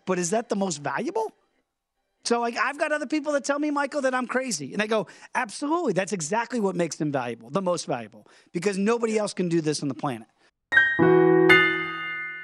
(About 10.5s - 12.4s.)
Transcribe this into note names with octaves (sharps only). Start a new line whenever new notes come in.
G6 A#6
E3 F#4
D#6 F#6 A6 C7 F7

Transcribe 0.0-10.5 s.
But is that the most valuable? So, like, I've got other people that tell me, Michael, that I'm crazy. And I go, absolutely. That's exactly what makes them valuable, the most valuable, because nobody else can do this on the planet.